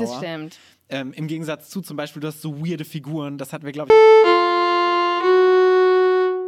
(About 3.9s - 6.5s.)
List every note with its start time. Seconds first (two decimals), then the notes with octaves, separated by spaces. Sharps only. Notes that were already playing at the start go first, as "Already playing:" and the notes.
Already playing: A4
4.25 F4
5.22 F#4